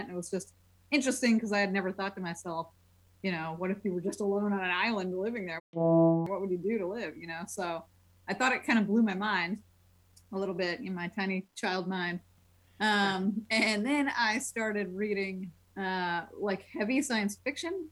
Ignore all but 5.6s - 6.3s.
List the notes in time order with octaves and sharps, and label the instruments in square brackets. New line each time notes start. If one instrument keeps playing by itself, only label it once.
[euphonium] E3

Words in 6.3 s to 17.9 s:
What would you do to live? You know, so I thought it kind of blew my mind a little bit in my tiny child mind. Um, and then I started reading uh, like heavy science fiction.